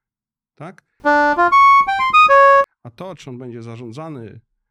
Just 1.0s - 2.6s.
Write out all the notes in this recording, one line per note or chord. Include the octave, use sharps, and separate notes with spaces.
D4
F4
C#6
G5
C6
D#6
C#5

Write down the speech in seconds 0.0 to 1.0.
Tak?